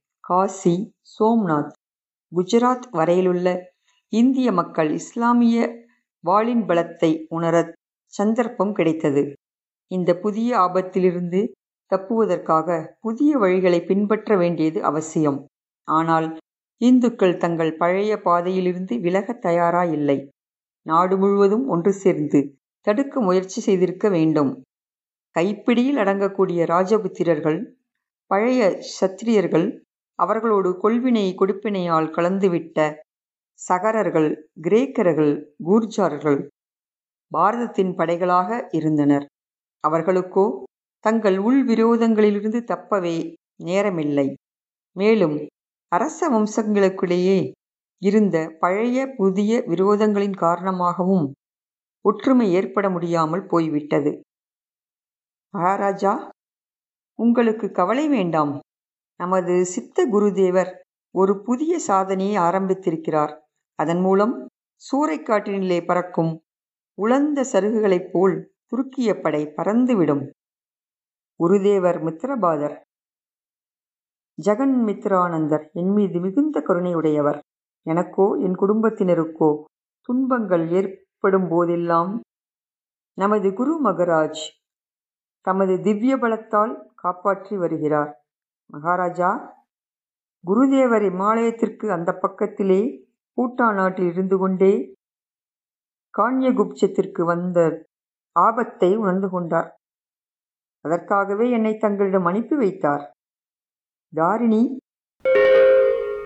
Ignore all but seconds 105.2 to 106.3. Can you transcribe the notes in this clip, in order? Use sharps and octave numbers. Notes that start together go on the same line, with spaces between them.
C5
G#4
C5
A#4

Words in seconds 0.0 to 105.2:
காசி சோம்நாத் குஜராத் வரையிலுள்ள இந்திய மக்கள் இஸ்லாமிய வாளின் பலத்தை உணரத் சந்தர்ப்பம் கிடைத்தது. இந்த புதிய ஆபத்திலிருந்து தப்புவதற்காக புதிய வழிகளை பின்பற்ற வேண்டியது அவசியம். ஆனால் இந்துக்கள் தங்கள் பழைய பாதையிலிருந்து விலக தயாராயில்லை. நாடு முழுவதும் ஒன்று சேர்ந்து தடுக்க முயற்சி செய்திருக்க வேண்டும். கைப்பிடியில் அடங்கக்கூடிய ராஜபுத்திரர்கள் பழைய சத்திரியர்கள் அவர்களோடு கொள்வினை கொடுப்பினையால் கலந்துவிட்ட சகரர்கள் கிரேக்கர்கள் கூர்ஜார்கள் பாரதத்தின் படைகளாக இருந்தனர். அவர்களுக்கோ தங்கள் உள் விரோதங்களிலிருந்து தப்பவே நேரமில்லை. மேலும் அரச வம்சங்களுக்குள்ளேயே இருந்த பழைய புதிய விரோதங்களின் காரணமாகவும் ஒற்றுமை ஏற்பட முடியாமல் போய்விட்டது. மகாராஜா உங்களுக்கு கவலை வேண்டாம். நமது சித்த குருதேவர் ஒரு புதிய சாதனையை ஆரம்பித்திருக்கிறார். அதன் மூலம் சூறைக்காட்டினிலே பறக்கும் உலர்ந்த சருகுகளைப் போல் துருக்கிய படை பறந்துவிடும். குருதேவர் மித்ரபாதர் ஜெகன் மித்ரானந்தர் என் மீது மிகுந்த கருணையுடையவர். எனக்கோ என் குடும்பத்தினருக்கோ துன்பங்கள் ஏற்படும் போதெல்லாம் நமது குரு மகராஜ் தமது திவ்ய பலத்தால் காப்பாற்றி வருகிறார். மகாராஜா குருதேவர் இமாலயத்திற்கு அந்த பக்கத்திலே பூட்டான் நாட்டில் இருந்து கொண்டே கான்யகுப்சத்திற்கு வந்த ஆபத்தை உணர்ந்து கொண்டார். அதற்காகவே என்னை தங்களிடம் அனுப்பி வைத்தார். தாரிணி